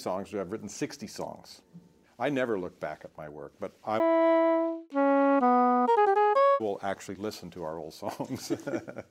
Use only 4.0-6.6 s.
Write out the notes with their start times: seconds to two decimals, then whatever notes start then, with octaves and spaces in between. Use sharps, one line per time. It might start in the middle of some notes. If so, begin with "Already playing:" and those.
Already playing: E4
4.94 C#4
5.41 B3
5.88 A#4
5.97 G#4
6.06 G4
6.16 G#4
6.35 C#5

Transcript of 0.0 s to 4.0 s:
songs to I've written 60 songs. I never look back at my work, but I